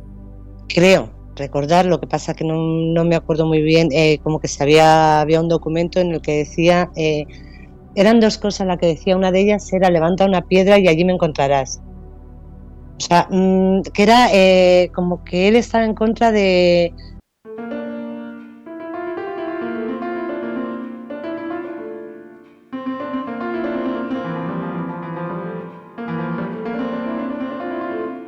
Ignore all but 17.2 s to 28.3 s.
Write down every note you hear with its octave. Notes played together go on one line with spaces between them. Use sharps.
A3
A#3
D4
E4
E4
F4
E4
G4
F4
E4
F4
A#3
A3
C4
F4
E4
D4
A#3
C4
D4
E4
E4
F4
D4
A3
C4
C4
D4
C4
A#3
F4
E4
D4
C4
C4
A#3
C4
A#3
E3
F3
G3
F3
E3
F3
E3
F3
G3
A3
A#3
E3
F3
G3
A3
A#3
D4
C4
D4
E4
D4
D4
C4
D4
F4
E4
F4
A3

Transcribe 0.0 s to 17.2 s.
creo, recordar, lo que pasa que no, no me acuerdo muy bien, eh, como que se había, había un documento en el que decía eran dos cosas las que decía. Una de ellas era levanta una piedra y allí me encontrarás. O sea, mm, que era eh, como que él estaba en contra de,